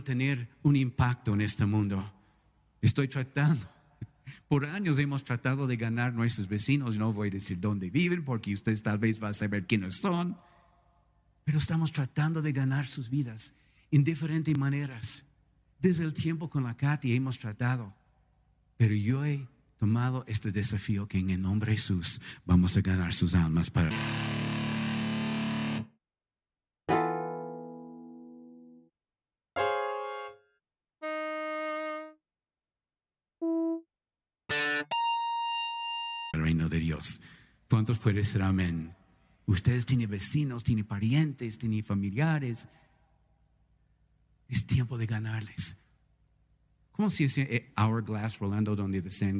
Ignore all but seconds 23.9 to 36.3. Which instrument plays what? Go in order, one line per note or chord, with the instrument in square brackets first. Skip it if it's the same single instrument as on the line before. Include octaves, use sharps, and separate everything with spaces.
[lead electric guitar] D2 A2
[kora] E3 B3 F4 A4
[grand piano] G#4 C5 C#5 F5
[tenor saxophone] D#4
[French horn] E4
[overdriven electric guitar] D3
A#5